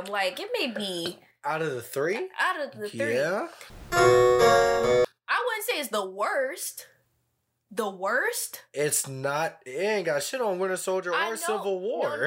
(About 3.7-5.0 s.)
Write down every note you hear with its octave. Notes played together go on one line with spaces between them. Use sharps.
F4
B2 F#4
A#3 C#4
B2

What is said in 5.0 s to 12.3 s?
I wouldn't say it's the worst. The worst? it's not. It ain't got shit on Winter Soldier I or know- Civil War.